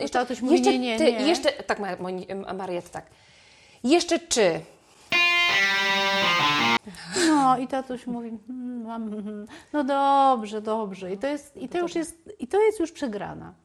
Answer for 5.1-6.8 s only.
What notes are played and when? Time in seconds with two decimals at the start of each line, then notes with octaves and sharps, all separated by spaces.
5.13 F4
5.49 G3
6.22 F3
6.40 D3
6.58 A#2